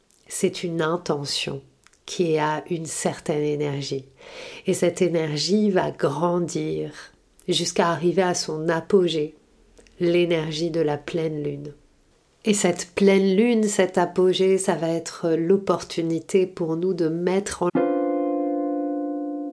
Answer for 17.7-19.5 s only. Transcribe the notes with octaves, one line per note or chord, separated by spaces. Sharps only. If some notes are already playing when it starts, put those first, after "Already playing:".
C#4 D4 F4 B4 C5